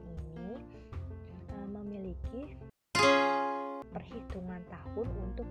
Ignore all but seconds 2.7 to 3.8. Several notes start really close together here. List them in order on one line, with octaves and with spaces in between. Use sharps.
F4 G#4 C#4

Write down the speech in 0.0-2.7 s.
ini e, memiliki